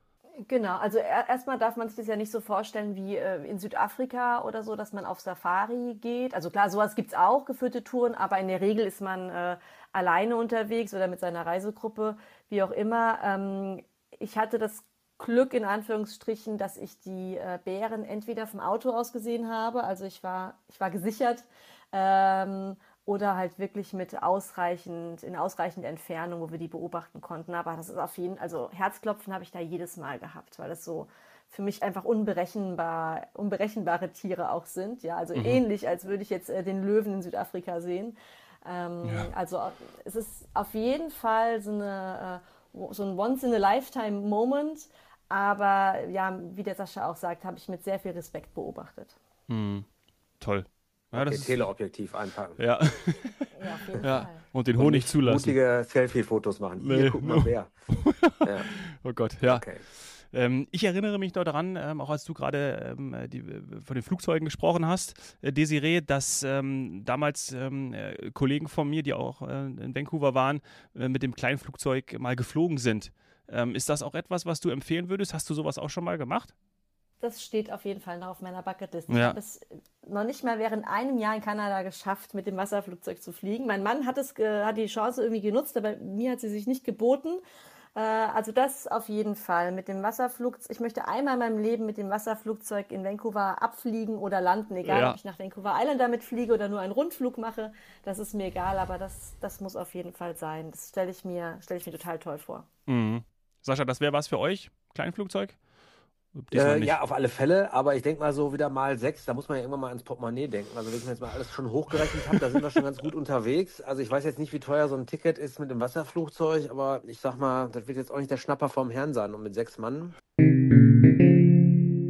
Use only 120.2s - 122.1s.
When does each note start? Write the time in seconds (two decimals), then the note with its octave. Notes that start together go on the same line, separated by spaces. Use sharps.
120.39 C3 D#3
120.71 A#2 C#3
121.04 C3 D#3
121.20 C#3 F3